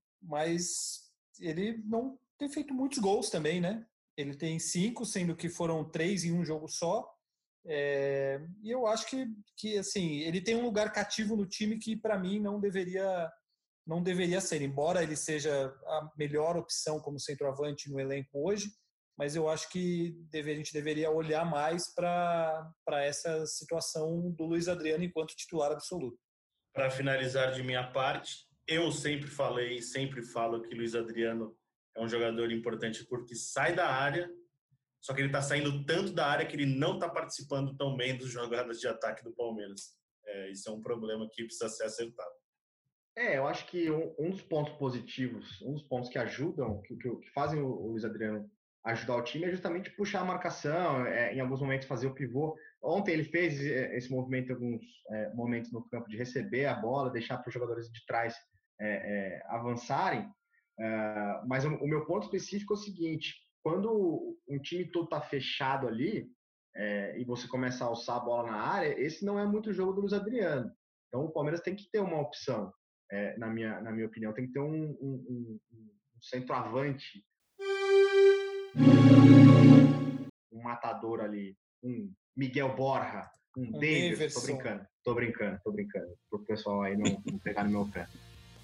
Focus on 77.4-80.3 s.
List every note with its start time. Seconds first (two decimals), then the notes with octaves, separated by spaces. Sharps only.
77.58 G4 G5
78.73 A#2 D3 C4 C#4 C#5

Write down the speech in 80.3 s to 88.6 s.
um matador ali, um Miguel Borja, um, um Davis, tô brincando, tô brincando, tô brincando, pro pessoal aí não, não pegar no meu pé.